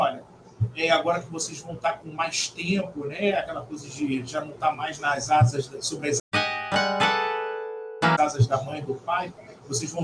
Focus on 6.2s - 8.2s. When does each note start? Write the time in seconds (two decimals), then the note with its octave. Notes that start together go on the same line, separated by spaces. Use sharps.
6.33 G4 D#5 F#5 G#5
6.72 G3 G#3 F#5
7.00 G#4 A4 B4 D5 F#5
8.02 E3 F#3 A#3 C#4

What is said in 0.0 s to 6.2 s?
olha, é, agora que vocês vão estar com mais tempo, né, aquela coisa de já não estar tá mais nas asas, sobre as